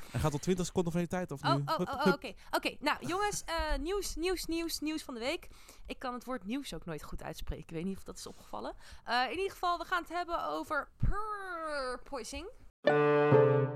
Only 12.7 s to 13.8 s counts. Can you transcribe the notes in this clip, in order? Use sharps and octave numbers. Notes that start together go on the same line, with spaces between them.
D3 D5 F#5
C3 G#4 A4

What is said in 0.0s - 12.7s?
Hij gaat tot 20 seconden van je tijd, of Oh, nu? oh, oh, oh, hup. oké. Oké, nou jongens, eh, nieuws, nieuws, nieuws, nieuws van de week. Ik kan het woord nieuws ook nooit goed uitspreken. Ik weet niet of dat is opgevallen. Eh, in ieder geval, we gaan het hebben over purpoising.